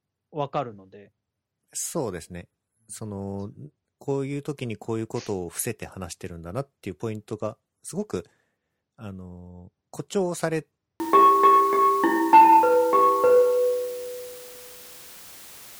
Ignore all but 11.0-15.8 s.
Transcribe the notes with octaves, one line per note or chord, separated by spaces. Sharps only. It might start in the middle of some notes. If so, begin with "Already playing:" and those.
Already playing: E4
G4
G4
G4
E4
E4 A5
B4
G4
B4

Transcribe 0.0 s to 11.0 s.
わかるので、そうですね。その、こういう時にこういうことを伏せて話してるんだなっていうポイントが、すごく、あの、誇張され